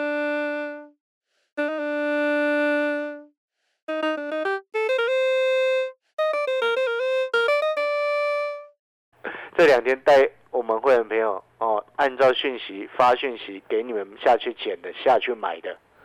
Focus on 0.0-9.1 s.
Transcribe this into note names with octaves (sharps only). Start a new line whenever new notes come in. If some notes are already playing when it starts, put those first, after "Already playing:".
Already playing: D4
D4
D#4
D4
D#4
D#4
D4
D#4
G4
A4
C5
A#4
C5
D#5
D5
C5
A#4
C5
A#4
C5
A#4
D5
D#5
D5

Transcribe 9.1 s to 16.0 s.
这两天带我们会员朋友哦，按照讯息发讯息给你们下去捡的下去买的，